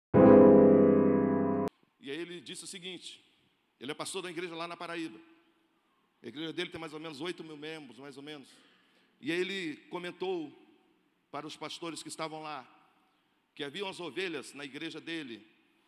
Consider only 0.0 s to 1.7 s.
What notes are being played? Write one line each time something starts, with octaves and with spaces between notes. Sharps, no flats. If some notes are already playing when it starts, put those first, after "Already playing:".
G2 E3 G#3 C4 E4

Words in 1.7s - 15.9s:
e aí ele disse o seguinte: ele é pastor da igreja lá na Paraíba. A igreja dele tem mais ou menos 8 mil membros, mais ou menos. E ele comentou para os pastores que estavam lá que haviam as ovelhas na igreja dele.